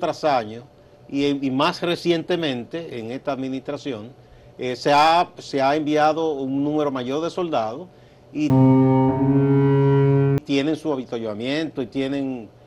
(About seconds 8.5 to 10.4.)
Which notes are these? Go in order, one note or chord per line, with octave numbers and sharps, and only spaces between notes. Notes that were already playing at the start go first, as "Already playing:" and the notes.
Already playing: C3
C#3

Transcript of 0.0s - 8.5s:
tras año y, más recientemente en esta administración eh, se, ha, se ha enviado un número mayor de soldados y